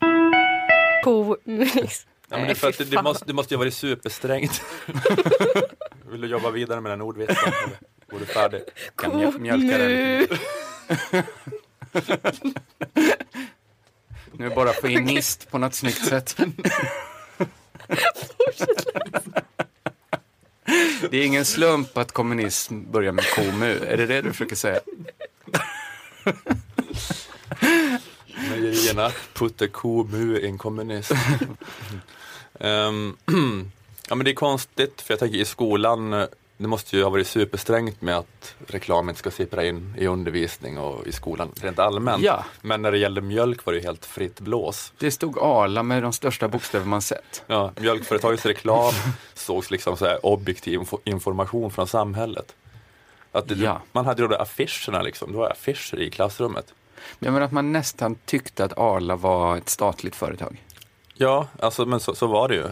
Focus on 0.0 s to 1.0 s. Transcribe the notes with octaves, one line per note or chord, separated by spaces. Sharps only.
E4
F#5
E5